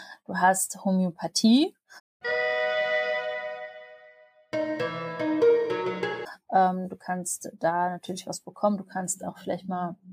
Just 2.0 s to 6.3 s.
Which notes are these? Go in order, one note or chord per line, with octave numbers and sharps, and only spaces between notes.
B4 D#5 F#5
D#4
E3
D#4
A#4
F#3
F#3
G#4